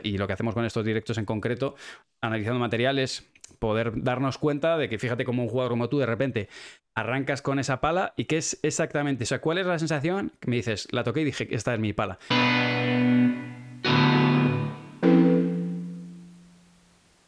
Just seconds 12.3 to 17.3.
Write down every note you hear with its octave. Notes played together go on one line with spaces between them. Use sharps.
B2 B3 D4 B4
D2 A2 D3 B3 F#4
F3 C4 C#4 E4 A4 B4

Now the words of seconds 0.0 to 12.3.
Y lo que hacemos con estos directos en concreto, analizando materiales, poder darnos cuenta de que fíjate como un jugador como tú de repente arrancas con esa pala y qué es exactamente, o sea, ¿cuál es la sensación? Que me dices, la toqué y dije, esta es mi pala.